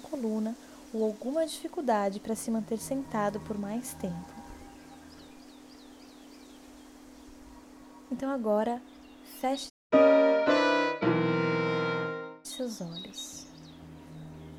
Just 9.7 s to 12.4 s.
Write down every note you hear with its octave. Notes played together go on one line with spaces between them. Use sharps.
G3 A#3 C#4 A#4 D#5
D#3 D4 E4 B4 C5 E5
B1 E3 C4 D#4 A#4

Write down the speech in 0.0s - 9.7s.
coluna ou alguma dificuldade para se manter sentado por mais tempo. Então agora Feche